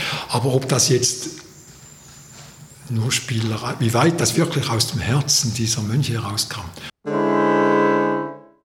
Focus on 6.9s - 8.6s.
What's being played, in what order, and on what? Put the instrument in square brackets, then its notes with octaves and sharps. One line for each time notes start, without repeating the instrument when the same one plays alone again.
[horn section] D3 G#3 C#4 E4 C5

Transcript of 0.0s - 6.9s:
Aber ob das jetzt nur Spielerei, wie weit das wirklich aus dem Herzen dieser Mönche herauskam,